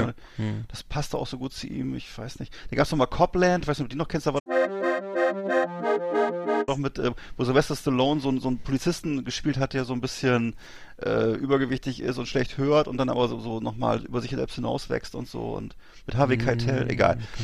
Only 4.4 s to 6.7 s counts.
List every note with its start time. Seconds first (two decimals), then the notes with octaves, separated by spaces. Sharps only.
4.49 C4 F4 C5 D#5
4.65 G3
4.82 C4 F4 C5 D#5
4.98 G3
5.14 C4 F4 C5 D#5
5.31 G3
5.47 C4 F4 C5 D#5
5.64 F3
5.80 A#3 D#4 G#4
5.96 F3
6.13 A#3 D#4 G#4
6.28 F3
6.45 A#3 D#4 G#4